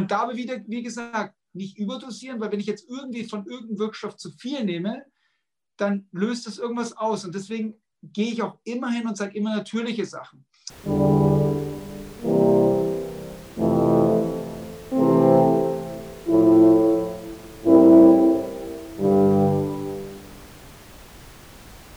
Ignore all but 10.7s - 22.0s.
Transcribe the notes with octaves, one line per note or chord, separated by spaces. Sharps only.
E2 D3 G3
C3 E3 G3 A#3
F2 C3 E3 A3
C3 E3 A3 C4
A2 F3 A3 E4
A2 G3 C4 E4 A#4
G2 D3 G3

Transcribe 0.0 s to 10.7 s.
Und dabei wieder, wie gesagt, nicht überdosieren, weil wenn ich jetzt irgendwie von irgendeinem Wirkstoff zu viel nehme, dann löst es irgendwas aus. Und deswegen gehe ich auch immer hin und sage immer natürliche Sachen.